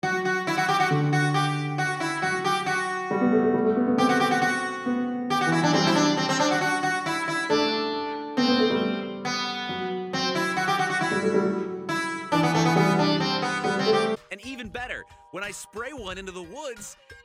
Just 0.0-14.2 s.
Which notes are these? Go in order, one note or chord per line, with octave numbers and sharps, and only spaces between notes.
F#3 F#4
F#4
E4
F#4
G4
F#4
D3
F#4
G4
F#4
E4
F#3 F#4
G4
F#4
G3
B3
A3
A3
G3
A3
B3
B3
C4 G4
F#4
G4
F#4
F#4
B3
G4
F#4
E3
E4
F#3 D4
G3 C4
E4
D4
C4
C4
D4
F#4
F#4
F#4
E4
E4
A3 D4
B3 C4
B3
A3
G3
B3
F#3
F#3 C4
E4
F#4
G4
F#4
F#4
F#3 E4
G3
A3
G3
F#3
E4
E3 D4
B3
E3 A3
B3
G3 B3
D4
C4
B3
G3 B3
C4
A3
G4